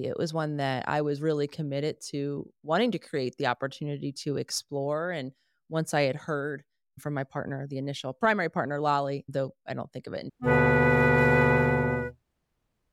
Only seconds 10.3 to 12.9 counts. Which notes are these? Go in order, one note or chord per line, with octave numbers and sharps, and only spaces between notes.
D#2 B2 D3 B3 B4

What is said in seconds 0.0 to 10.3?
It was one that I was really committed to wanting to create the opportunity to explore. And once I had heard from my partner, the initial primary partner, Lolly, though I don't think of it in